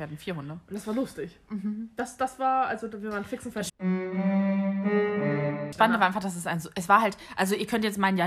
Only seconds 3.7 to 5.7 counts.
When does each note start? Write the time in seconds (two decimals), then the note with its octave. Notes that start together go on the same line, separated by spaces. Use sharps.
3.81 F#3
4.15 G3
4.84 G#3
5.19 D3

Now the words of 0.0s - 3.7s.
Wir hatten vier Hunde. Und das war lustig. Das, das war, also wir waren fix und Das fertig.